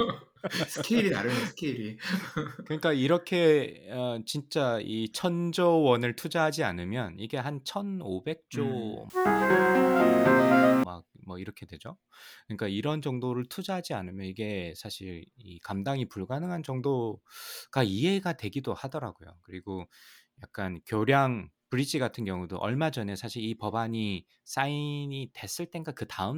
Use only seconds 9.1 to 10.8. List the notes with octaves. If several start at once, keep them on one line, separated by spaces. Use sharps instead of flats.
F#4
C2 G#4
C5
F#3 C#5
C5
C4
F5
A#2 D#5
C3 C5
D#5
C4 F5
D#5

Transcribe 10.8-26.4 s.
막뭐 이렇게 되죠. 그러니까 이런 정도를 투자하지 않으면 이게 사실 이 감당이 불가능한 정도가 이해가 되기도 하더라고요. 그리고 약간 교량 브리지 같은 경우도 얼마 전에 사실 이 법안이 사인이 됐을 땐가 그 다음